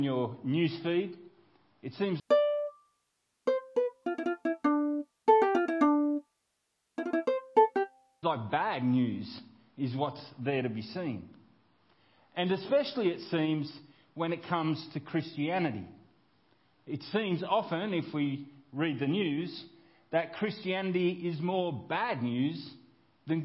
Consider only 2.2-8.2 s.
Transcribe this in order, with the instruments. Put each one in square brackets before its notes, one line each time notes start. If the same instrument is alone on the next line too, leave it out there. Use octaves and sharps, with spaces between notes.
[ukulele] D5
C5
B4
F4
E4
F4
E4
D4
A4
G4
F4
E4
D4
E4
F4
E4
C5
A4
G4